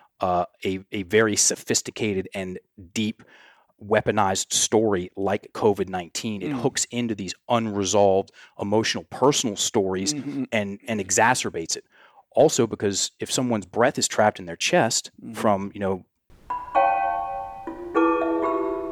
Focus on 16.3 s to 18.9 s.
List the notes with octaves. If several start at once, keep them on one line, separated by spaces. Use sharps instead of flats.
B5
C#5 F5 G5 A5 C#6
F4
E4 G#4 B4 A5 D6
E5
F4 G4 B5 E6